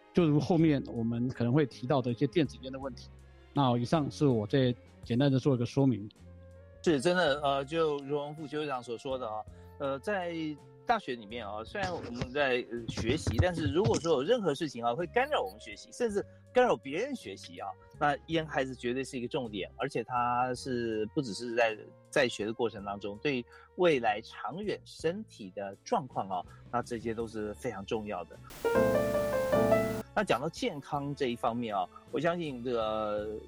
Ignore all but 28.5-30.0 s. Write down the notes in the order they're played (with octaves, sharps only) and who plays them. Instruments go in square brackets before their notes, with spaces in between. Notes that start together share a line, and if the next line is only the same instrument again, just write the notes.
[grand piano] A#4
C2 A#2 A3 C5
D5
D5
C5
C2 A#2 A3 D5
E5